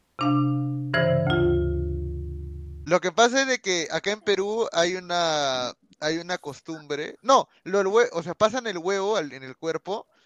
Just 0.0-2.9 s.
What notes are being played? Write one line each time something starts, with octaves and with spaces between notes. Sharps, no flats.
C3 D4 F5
G2 C#3 E3 C5 D5 E6
D2 F4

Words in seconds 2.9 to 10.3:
Lo que pasa es de que acá en Perú hay una hay una costumbre. No, lo, el hue- o sea, pasan el huevo al- en el cuerpo